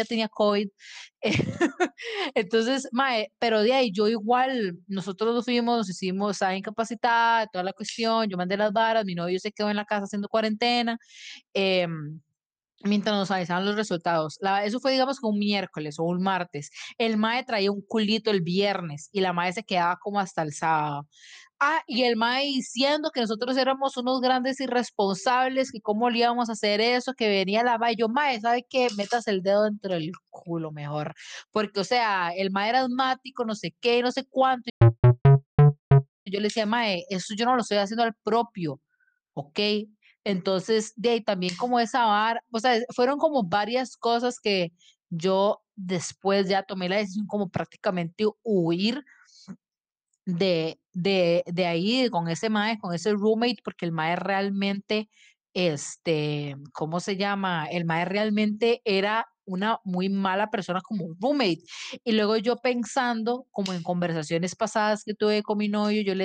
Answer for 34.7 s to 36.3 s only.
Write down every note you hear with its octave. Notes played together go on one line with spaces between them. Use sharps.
A#2
B2
C#3
D3
C#3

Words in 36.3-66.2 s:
Y yo le decía, MAE, eso yo no lo estoy haciendo al propio. ¿Ok? Entonces, de ahí también como esa vara, o sea, fueron como varias cosas que yo después ya tomé la decisión como prácticamente huir de, de, de ahí con ese mae, con ese roommate, porque el mae realmente, este, ¿cómo se llama? El mae realmente era una muy mala persona como roommate. Y luego yo pensando, como en conversaciones pasadas que tuve con mi novio, yo le